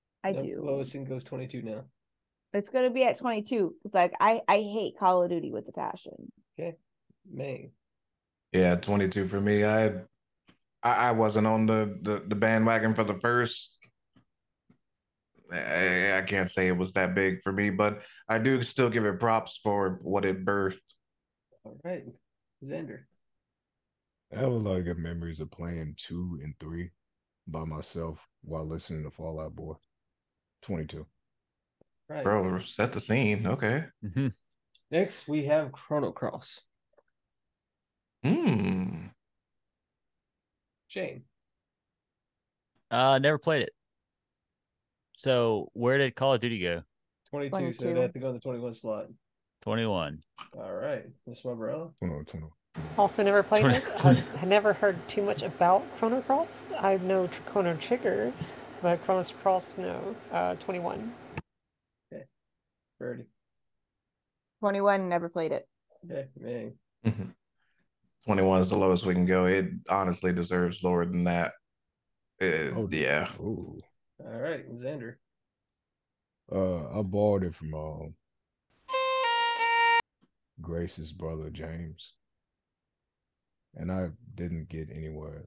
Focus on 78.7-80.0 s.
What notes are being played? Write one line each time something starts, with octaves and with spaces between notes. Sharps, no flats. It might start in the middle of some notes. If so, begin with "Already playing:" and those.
C5
A#4
A#4